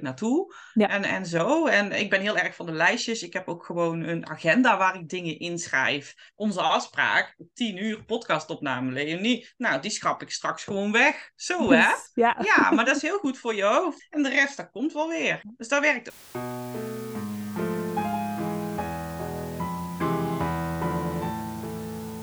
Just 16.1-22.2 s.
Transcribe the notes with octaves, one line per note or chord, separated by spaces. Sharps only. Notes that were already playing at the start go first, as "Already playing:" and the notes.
B2
A3
G#2
F3 A3
G#2 G#5
F5
G#5
E3 G#3
E2 G#5
B2 G#3
F2 B5
C3 E3 G#3 C6
E2 B5
D3 F3 A3 B5
A2 A5
E3 A3